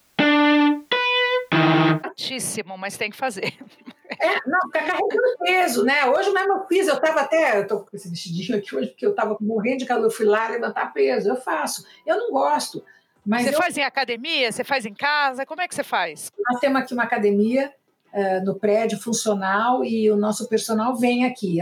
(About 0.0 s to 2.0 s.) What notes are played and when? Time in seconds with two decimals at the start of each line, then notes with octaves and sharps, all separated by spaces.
0.20 D4
0.92 B4
1.53 D#3 E3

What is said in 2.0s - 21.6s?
Chatíssimo, mas tem que fazer. É, não, fica carregando peso, né? Hoje mesmo eu fiz, eu tava até, eu tô com esse vestidinho aqui hoje, porque eu tava morrendo de calor, eu fui lá levantar peso, eu faço. Eu não gosto, mas você eu... faz em academia? Você faz em casa? Como é que você faz? Nós temos aqui uma academia uh, no prédio funcional e o nosso personal vem aqui.